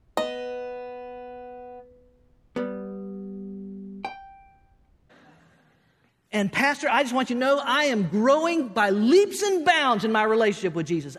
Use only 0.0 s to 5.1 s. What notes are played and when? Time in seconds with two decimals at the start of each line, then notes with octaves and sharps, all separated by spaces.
0.17 B3 D#5
2.56 G3 B3
4.05 G5